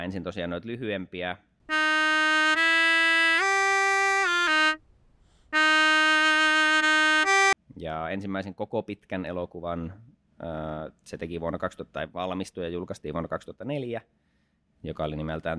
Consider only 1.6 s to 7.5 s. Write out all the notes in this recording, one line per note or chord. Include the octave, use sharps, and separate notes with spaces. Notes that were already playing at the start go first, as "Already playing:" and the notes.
D#4
E4
G4
F4
D#4
D#4
D#4
G4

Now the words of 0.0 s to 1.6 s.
ensin tosiaan noita lyhyempiä,